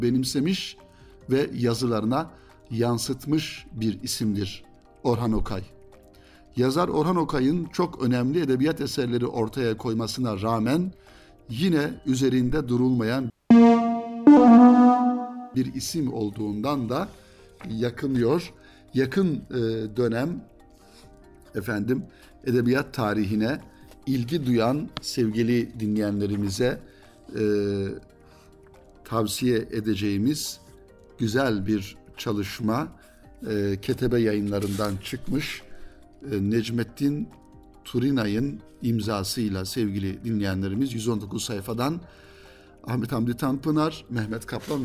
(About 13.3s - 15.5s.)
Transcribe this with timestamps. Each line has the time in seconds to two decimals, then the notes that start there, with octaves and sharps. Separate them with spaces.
13.50 A#3
14.27 D4
14.37 B3
14.48 A#3
14.57 B3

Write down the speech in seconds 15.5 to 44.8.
bir isim olduğundan da yakınıyor. Yakın e, dönem efendim edebiyat tarihine ilgi duyan sevgili dinleyenlerimize e, tavsiye edeceğimiz güzel bir çalışma e, Ketebe yayınlarından çıkmış e, Necmettin Turinay'ın imzasıyla sevgili dinleyenlerimiz 119 sayfadan Ahmet Hamdi Tanpınar, Mehmet Kaplan